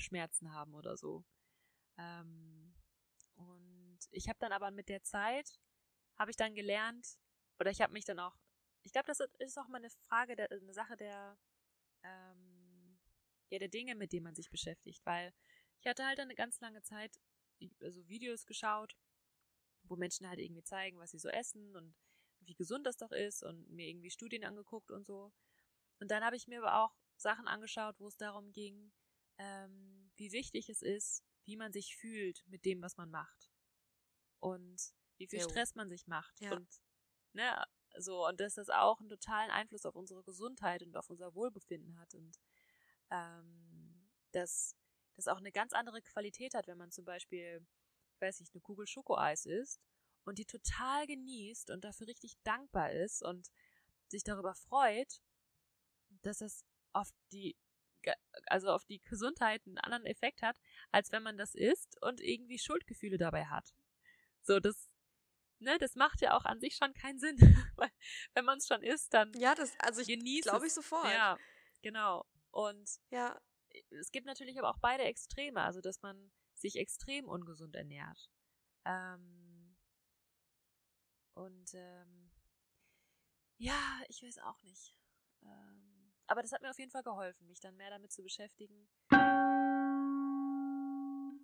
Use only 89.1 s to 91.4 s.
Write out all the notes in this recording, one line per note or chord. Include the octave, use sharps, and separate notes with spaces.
C#4 G5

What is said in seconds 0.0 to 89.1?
Schmerzen haben oder so. Ähm, und ich habe dann aber mit der Zeit, habe ich dann gelernt, oder ich habe mich dann auch, ich glaube, das ist auch mal eine Frage, der, eine Sache der, ähm, ja, der Dinge, mit denen man sich beschäftigt, weil ich hatte halt eine ganz lange Zeit also Videos geschaut, wo Menschen halt irgendwie zeigen, was sie so essen und wie gesund das doch ist und mir irgendwie Studien angeguckt und so. Und dann habe ich mir aber auch Sachen angeschaut, wo es darum ging, ähm, wie wichtig es ist, wie man sich fühlt mit dem, was man macht. Und wie viel jo. Stress man sich macht. Ja. Und ne, so, und dass das auch einen totalen Einfluss auf unsere Gesundheit und auf unser Wohlbefinden hat. Und ähm, dass das auch eine ganz andere Qualität hat, wenn man zum Beispiel, ich weiß nicht, eine Kugel Schokoeis isst und die total genießt und dafür richtig dankbar ist und sich darüber freut, dass es auf die also auf die Gesundheit einen anderen Effekt hat, als wenn man das isst und irgendwie Schuldgefühle dabei hat. So, das, ne, das macht ja auch an sich schon keinen Sinn. Weil, wenn man es schon isst, dann. Ja, das, also ich glaube ich sofort. Ja, genau. Und ja. Es gibt natürlich aber auch beide Extreme, also dass man sich extrem ungesund ernährt. Ähm, und ähm, ja, ich weiß auch nicht. Ähm, aber das hat mir auf jeden Fall geholfen, mich dann mehr damit zu beschäftigen,